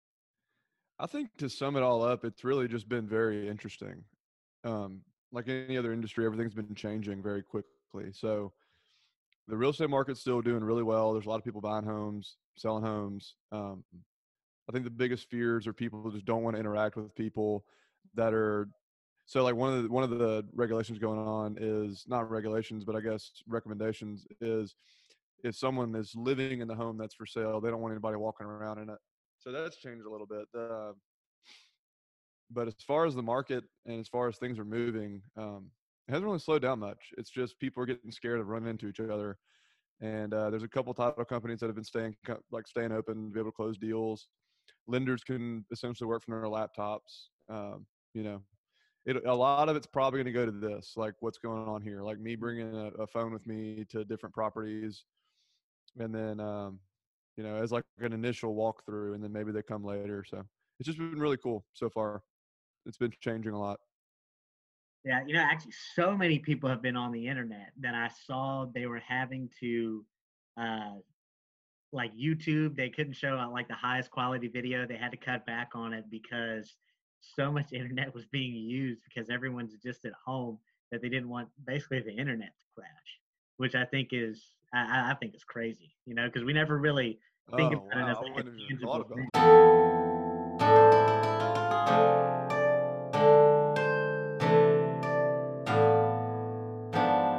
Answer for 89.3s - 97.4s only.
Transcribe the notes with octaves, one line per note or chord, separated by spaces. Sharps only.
F2 E3 B3 E4 A4
A2 G#3 D4 A4
C5
E4
E4
E4
F4
F4
G#4
C3 F3 A3 D4 G#4
D5
D3 G#3 D4
C5
C3 E3 A3 D4
D5
A2 E3 B3 D4 F5
G#2 F3 B3 D4